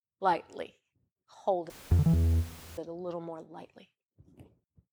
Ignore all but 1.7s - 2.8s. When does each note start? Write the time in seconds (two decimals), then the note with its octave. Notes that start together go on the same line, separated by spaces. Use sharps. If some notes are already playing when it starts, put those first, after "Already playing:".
1.91 F2
1.98 D3
2.06 E3
2.13 E2